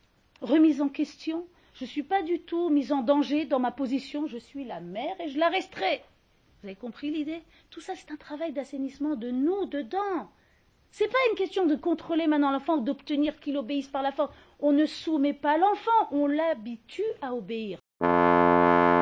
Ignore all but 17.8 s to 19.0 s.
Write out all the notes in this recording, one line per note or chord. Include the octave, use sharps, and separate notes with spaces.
F2